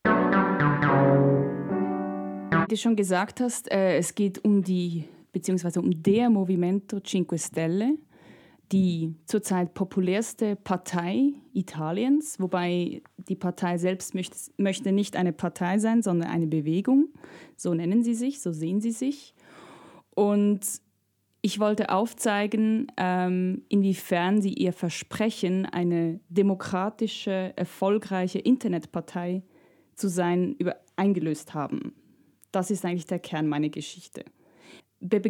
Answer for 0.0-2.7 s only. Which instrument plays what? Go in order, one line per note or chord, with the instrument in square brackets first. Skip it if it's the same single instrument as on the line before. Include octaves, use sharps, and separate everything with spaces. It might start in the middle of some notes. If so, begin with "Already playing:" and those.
[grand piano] F#3 B3 D4 [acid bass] A3
[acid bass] G3
D3
D3
[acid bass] C#3 [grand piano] F#3 B3 D4
[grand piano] G3 D4 F#4
[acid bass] E3 [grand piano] G3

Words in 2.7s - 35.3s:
du schon gesagt hast, äh, es geht um die, beziehungsweise um der Movimento Cinque Stelle die zurzeit populärste Partei Italiens, wobei die Partei selbst möchte, möchte nicht eine Partei sein, sondern eine Bewegung. So nennen sie sich, so sehen sie sich. Und ich wollte aufzeigen, ähm, inwiefern sie ihr Versprechen, eine demokratische, erfolgreiche Internetpartei zu sein, über eingelöst haben. Das ist eigentlich der Kern meiner Geschichte. Beppe